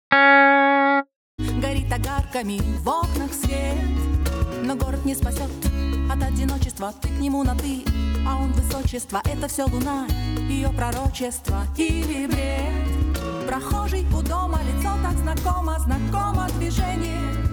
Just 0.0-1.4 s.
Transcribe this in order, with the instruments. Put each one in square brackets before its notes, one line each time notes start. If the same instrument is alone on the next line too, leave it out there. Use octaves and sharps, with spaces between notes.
[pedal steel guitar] C#4